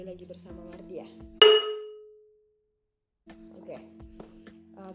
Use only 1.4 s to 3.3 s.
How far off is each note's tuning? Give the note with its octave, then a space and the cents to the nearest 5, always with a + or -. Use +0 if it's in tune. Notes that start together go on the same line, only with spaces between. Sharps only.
G#4 +40